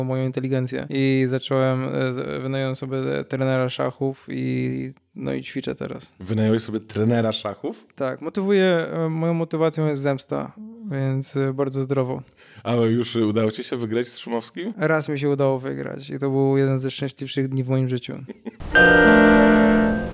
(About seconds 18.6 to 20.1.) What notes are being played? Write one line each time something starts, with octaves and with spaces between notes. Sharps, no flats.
F2 B2 F3 D4 A#4 G6
A3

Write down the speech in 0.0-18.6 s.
moją inteligencję. I zacząłem, e, wynająłem sobie trenera szachów i no i ćwiczę teraz. Wynająłeś sobie trenera szachów? Tak, motywuję, e, moją motywacją jest zemsta, więc e, bardzo zdrowo. Ale już udało ci się wygrać z Szumowskim? Raz mi się udało wygrać i to był jeden ze szczęśliwszych dni w moim życiu.